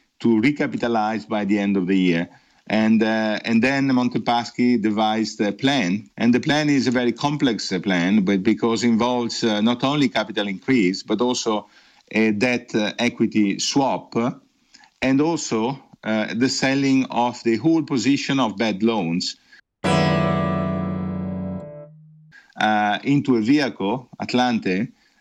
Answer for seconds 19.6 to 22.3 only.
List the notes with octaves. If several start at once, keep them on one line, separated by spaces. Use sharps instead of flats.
C#2 F#2 A#2 D3 D#3 B3 E4 B4